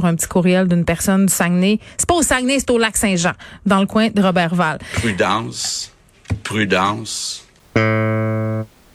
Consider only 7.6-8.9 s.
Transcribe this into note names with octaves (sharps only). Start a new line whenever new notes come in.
A2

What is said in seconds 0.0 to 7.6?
un petit courriel d'une personne du Saguenay. C'est pas au Saguenay, c'est au Lac-Saint-Jean, dans le coin de Robertval. Prudence, prudence.